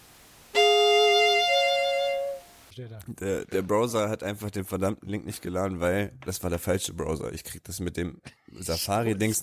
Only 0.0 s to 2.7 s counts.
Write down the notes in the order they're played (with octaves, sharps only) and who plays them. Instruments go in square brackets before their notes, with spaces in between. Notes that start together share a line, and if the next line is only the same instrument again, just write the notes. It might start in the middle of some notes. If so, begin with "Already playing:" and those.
[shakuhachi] G#4 [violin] F5
[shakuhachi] C#5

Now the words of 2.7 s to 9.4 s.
steht da. der, der Browser hat einfach den verdammten Link nicht geladen, weil das war der falsche Browser. Ich krieg das mit dem Safari-Dings